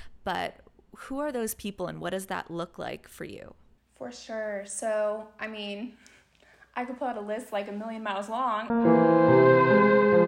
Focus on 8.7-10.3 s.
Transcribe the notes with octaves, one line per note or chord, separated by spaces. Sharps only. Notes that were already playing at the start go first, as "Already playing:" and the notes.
Already playing: A#3
E3 C5
C3
G#3
F3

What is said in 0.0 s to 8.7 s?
but who are those people and what does that look like for you? For sure. So, I mean, I could pull out a list like a million miles long.